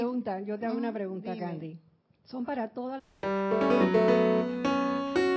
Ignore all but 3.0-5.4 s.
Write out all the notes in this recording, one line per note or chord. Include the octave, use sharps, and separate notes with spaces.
G3
A3
C#4
B3
F#3
A3
B3
C#4
F#4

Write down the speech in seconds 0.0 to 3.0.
pregunta, yo te hago una Mm, pregunta, dime. Candy. Son para todos